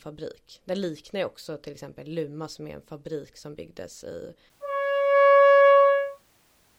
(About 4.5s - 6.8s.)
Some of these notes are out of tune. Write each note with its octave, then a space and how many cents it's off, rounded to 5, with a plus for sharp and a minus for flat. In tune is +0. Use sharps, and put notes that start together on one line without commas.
C#5 +15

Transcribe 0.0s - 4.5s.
fabrik. Den liknar ju också till exempel Luma som är en fabrik som byggdes i